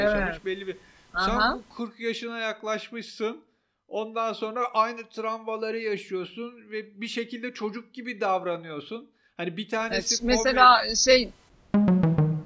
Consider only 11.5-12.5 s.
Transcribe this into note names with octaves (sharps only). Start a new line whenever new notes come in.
G#3
F#3
E3
D#3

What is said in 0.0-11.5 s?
yaşamış. Belli bir sen Aha. bu 40 yaşına yaklaşmışsın. Ondan sonra aynı travmaları yaşıyorsun ve bir şekilde çocuk gibi davranıyorsun. Hani bir tanesi mesela şey